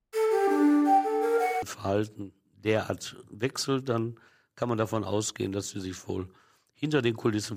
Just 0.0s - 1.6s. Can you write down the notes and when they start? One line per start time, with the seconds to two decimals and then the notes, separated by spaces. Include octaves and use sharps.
0.14 A4
0.31 G4
0.49 D4
0.86 G5
1.04 A4
1.21 A#4
1.39 F#5